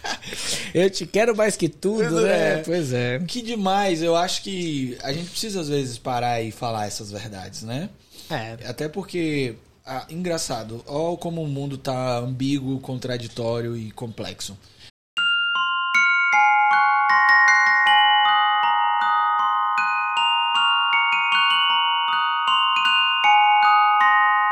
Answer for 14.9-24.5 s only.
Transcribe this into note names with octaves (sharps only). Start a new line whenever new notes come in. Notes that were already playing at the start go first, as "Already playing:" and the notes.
F6 F7
C6
F6 C#7
G#5 C7
C#6 F#6
C6 A#6
A#6
F#6 C7
A#6
G#5 F#7
D#6 F#6
A#5
D#6 F#6
C6
F#6 D#7
A#5 F7
C#6 F6 F7
A#5 C#7
D#7
C#6 F#6 F7
F#7
A#5
D#6 F#6
C6 F7
D#7
F#6 F7
G#5 C#7
D#6 F#6
C6 A#6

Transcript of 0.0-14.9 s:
Eu te quero mais que tudo, Pois né? é. Pois é. Que demais, eu acho que a gente precisa às vezes parar e falar essas verdades, né? É, Até porque, ah, engraçado, ó como o mundo tá ambíguo, contraditório e complexo.